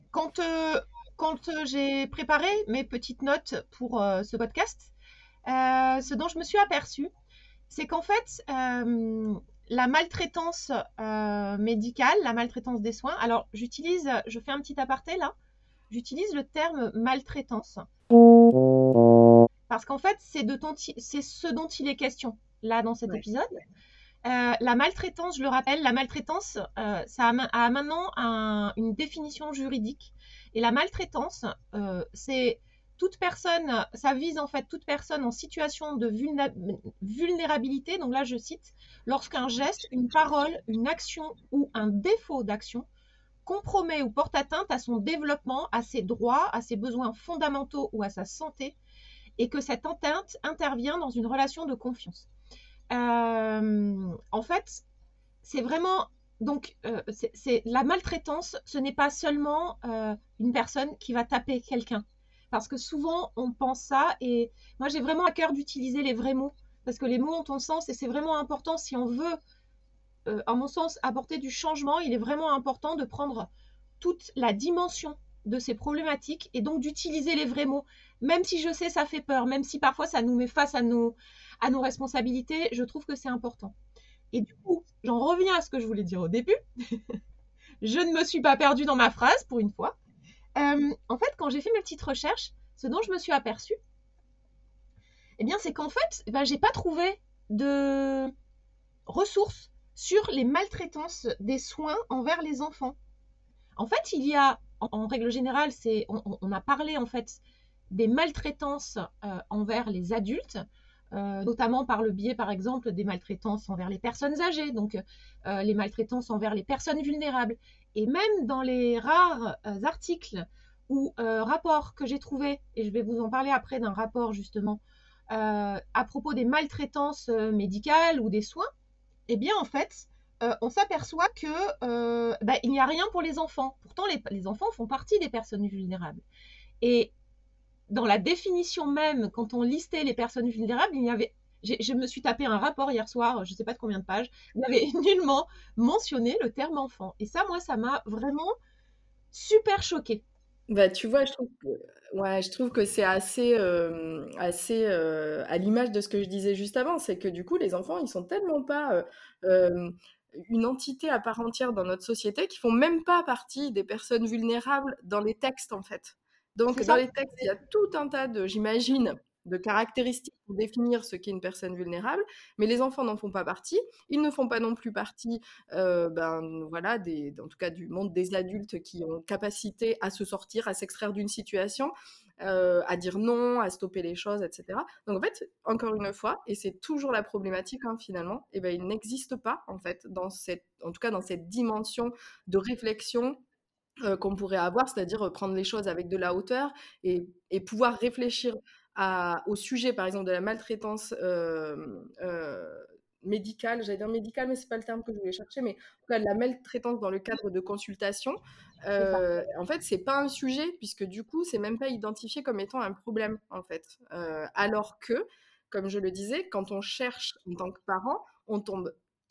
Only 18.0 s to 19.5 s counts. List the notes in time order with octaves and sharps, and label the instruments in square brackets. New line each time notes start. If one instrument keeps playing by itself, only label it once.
[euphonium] A#3
C3
A#2